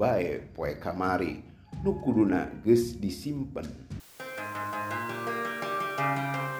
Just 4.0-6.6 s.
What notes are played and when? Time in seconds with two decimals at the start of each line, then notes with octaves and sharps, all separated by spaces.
4.20 C4
4.37 G#2
4.55 G#2
4.73 G#2
4.91 A#2
5.09 G3
5.27 A#3
5.45 G3
5.62 G3
5.80 G3
5.98 C#3
6.16 G3
6.34 C4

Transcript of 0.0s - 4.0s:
bae poe kamari. Nukuduna ges disimpen